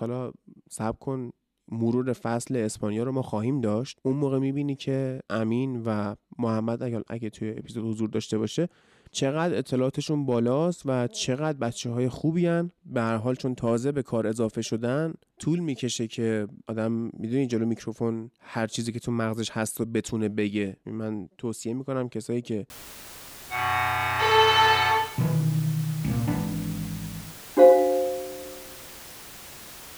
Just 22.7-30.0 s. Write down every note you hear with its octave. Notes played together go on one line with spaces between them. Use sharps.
F#2 B2 F#5
A4
B2 D#3 E3
C2 A#2
G#1 E3 B3 D4
D4 F#4 C5 F5